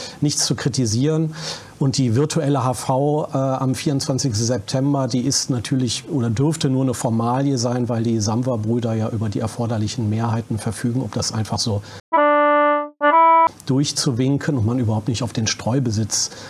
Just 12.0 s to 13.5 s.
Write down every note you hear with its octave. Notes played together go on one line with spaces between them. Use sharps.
E4
D4
D4
E4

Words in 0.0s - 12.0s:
nichts zu kritisieren. Und die virtuelle HV äh, am 24. September, die ist natürlich oder dürfte nur eine Formalie sein, weil die Samwa-Brüder ja über die erforderlichen Mehrheiten verfügen, ob das einfach so